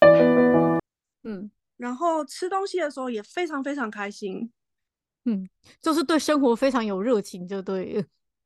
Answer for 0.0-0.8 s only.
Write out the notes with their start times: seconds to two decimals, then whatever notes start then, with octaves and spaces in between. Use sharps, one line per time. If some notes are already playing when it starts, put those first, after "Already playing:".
0.02 E3 D5
0.19 B3
0.37 B3
0.54 E3